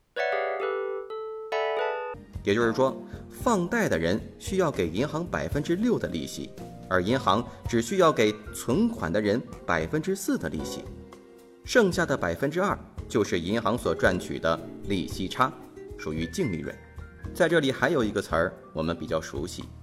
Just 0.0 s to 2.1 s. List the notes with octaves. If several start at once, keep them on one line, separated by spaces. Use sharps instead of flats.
B4 C#5 D5 E5 F#5
G4 G#4 F5
G4 A4 B4
A4
A4 D5 E5 F#5 G#5 B5
G#4 B4 A5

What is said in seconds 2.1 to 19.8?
也就是说，放贷的人需要给银行百分之六的利息，而银行只需要给存款的人百分之四的利息，剩下的百分之二就是银行所赚取的利息差，属于净利润。在这里还有一个词儿我们比较熟悉，